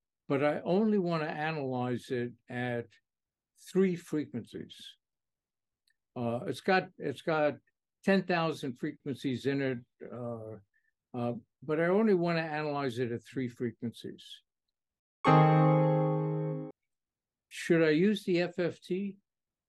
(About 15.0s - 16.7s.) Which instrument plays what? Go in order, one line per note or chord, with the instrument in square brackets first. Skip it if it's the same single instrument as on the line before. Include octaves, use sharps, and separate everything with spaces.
[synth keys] D#3 C4 G#4 A4 C#6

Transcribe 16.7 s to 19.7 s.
Should I use the FFT?